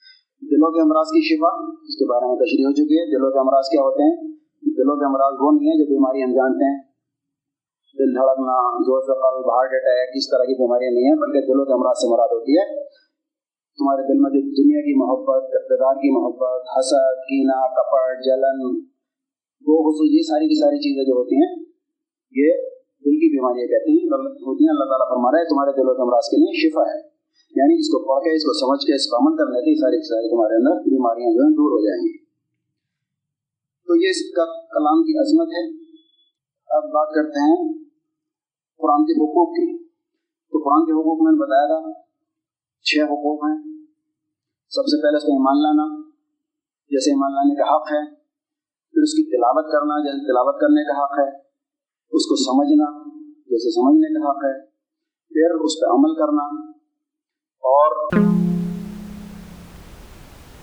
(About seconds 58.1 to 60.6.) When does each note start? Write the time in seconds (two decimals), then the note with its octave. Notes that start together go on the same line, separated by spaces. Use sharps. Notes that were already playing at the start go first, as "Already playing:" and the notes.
58.13 F3 G#3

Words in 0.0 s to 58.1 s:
دلوں کے امراض کی شفا، اس کے بارے میں تشریح ہو چکی ہے۔ دلوں کے امراض کیا ہوتے ہیں؟ دلوں کے امراض وہ نہیں ہے جو بیماری ہم جانتے ہیں۔ دل دھڑکنا، زور قلب ہارٹ اٹیک اس طرح کی بیماریاں نہیں ہیں، بلکہ دلوں کے امراض سے مراد ہوتی ہے۔ تمہارے دل میں جو دنیا کی محبت، اقتدار کی محبت، حسد کینا کپٹ جلن وہ خصوص یہ ساری کی ساری چیزیں جو ہوتی ہیں، یہ دل کی بیماریاں کہتی ہیں ہوتی ہیں، اللہ تعالیٰ فرما رہا ہے، تمہارے دلوں کے امراض کے لیے شفا ہے۔ یعنی اس کو پڑھ کے، اس کو سمجھ کے، اس کو عمل کر لیتے ساری کی ساری تمہارے اندر بیماریاں جو ہیں دور ہو جائیں گی۔ تو یہ اس کا کلام کی عظمت ہے۔ اب بات کرتے ہیں قرآن کے حقوق کی۔ تو قرآن کے حقوق میں نے بتایا تھا، چھ حقوق ہیں۔ سب سے پہلے اس کو ایمان لانا، جیسے ایمان لانے کا حق ہے پھر اس کی تلاوت کرنا، جیسے تلاوت کرنے کا حق ہے، اس کو سمجھنا جیسے سمجھنے کا حق ہے، پھر اس پہ عمل کرنا اور